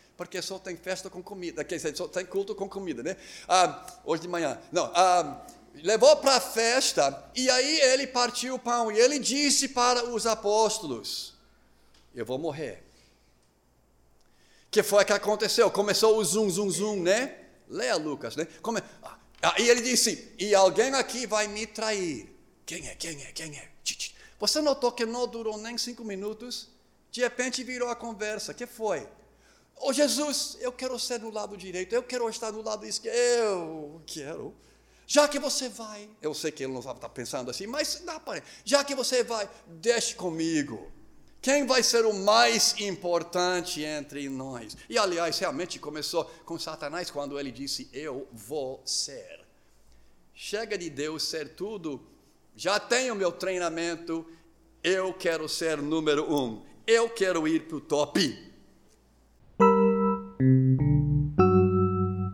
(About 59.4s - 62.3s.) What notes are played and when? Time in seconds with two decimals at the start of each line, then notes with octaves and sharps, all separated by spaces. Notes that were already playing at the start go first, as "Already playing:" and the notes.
59.60 G3 A#4 B5 E6
60.40 C3
60.79 B1 D3
61.38 G2 F#3 F#4 E6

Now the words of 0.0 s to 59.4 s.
Porque só tem festa com comida, quer dizer, só tem culto com comida, né? Ah, hoje de manhã. Não, ah, levou para a festa e aí ele partiu o pão e ele disse para os apóstolos: Eu vou morrer. que foi que aconteceu? Começou o zum, zum, zum, né? Leia Lucas, né? Come... Aí ele disse: E alguém aqui vai me trair. Quem é? Quem é? Quem é? Você notou que não durou nem cinco minutos? De repente virou a conversa. que foi? Ô oh, Jesus, eu quero ser do lado direito, eu quero estar do lado esquerdo. Eu quero. Já que você vai, eu sei que ele não estava pensando assim, mas dá para. Já que você vai, deixe comigo. Quem vai ser o mais importante entre nós? E aliás, realmente começou com Satanás quando ele disse: Eu vou ser. Chega de Deus ser tudo, já tenho meu treinamento, eu quero ser número um, eu quero ir para o top.